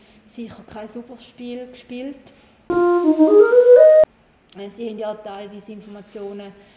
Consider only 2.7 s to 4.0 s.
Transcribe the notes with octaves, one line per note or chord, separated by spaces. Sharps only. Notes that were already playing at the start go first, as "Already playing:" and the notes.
Already playing: F4
D#4
D#4
G#4
A#4
B4
B4
D#5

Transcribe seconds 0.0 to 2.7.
sicher kein super Spiel gespielt.